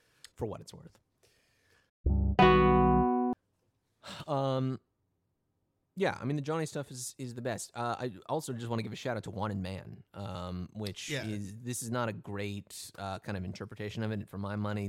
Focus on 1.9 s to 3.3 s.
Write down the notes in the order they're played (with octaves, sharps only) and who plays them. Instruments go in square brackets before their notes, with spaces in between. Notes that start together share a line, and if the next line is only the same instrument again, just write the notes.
[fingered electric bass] C#2 G2
[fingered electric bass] B1 D#3 G3 [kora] B3 F#4